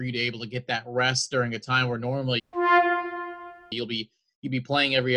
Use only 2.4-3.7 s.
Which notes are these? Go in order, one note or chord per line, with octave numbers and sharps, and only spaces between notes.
F4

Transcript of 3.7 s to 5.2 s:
you'll be you'll be playing every